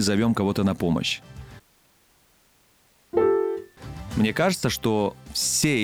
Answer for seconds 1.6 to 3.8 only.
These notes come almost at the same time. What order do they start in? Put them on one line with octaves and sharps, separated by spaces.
F4 A4 G4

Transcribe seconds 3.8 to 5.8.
Мне кажется, что все